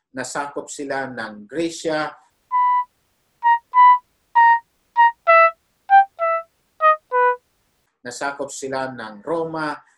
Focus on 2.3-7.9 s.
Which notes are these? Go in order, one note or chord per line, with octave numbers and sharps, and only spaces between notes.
B5
A#5
B5
A#5
A#5
E5
G5
E5
D#5
B4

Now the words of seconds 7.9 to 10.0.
nasakop sila ng Roma,